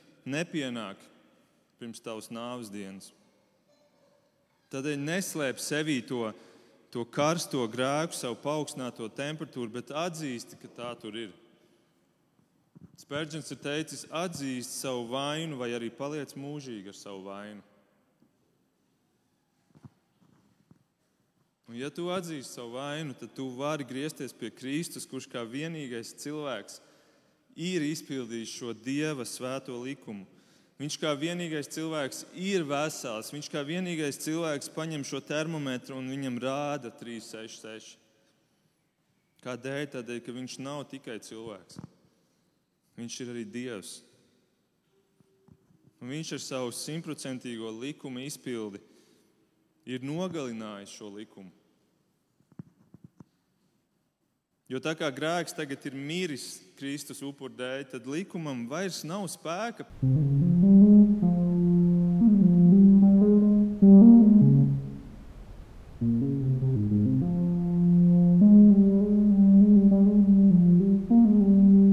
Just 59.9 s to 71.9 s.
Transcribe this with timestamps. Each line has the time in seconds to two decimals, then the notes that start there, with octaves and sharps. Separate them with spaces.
60.02 C3
60.16 D#3
60.22 C#3
60.42 F3
60.63 G3
60.82 G#3
61.22 F3
62.21 A#3
62.28 G#3
62.35 G3
62.42 F3
62.72 G3
63.02 G3
63.21 G#3
63.42 G#3
63.82 G3
64.02 A#3
64.22 G#3
64.41 C#3
66.01 A#2
66.21 C#3
66.41 C3
66.61 C3
66.76 G#2
66.91 G#2
67.06 C3
67.22 F3
68.41 G#3
68.70 G3
69.01 G#3
69.31 G3
69.61 G#3
69.76 G3
69.91 G3
70.06 G#3
70.21 G3
70.51 F3
70.80 G3
71.10 A#3
71.25 G#3
71.41 G3